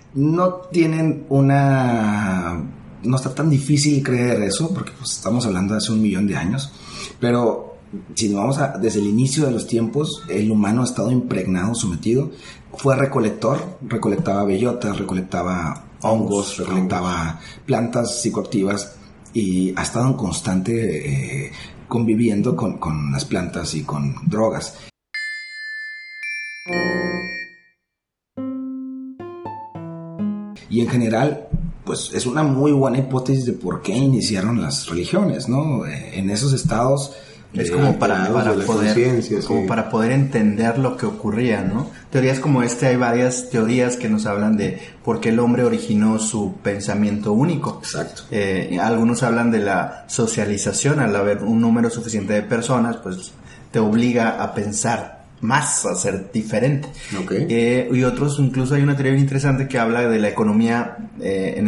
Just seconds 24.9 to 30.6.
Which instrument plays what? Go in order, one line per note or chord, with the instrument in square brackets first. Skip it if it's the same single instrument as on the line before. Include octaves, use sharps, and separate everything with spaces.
[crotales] A6 C7
D7
[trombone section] B1 F3 [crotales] A#6 D7
[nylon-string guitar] C4
F4
A5
E3
G#3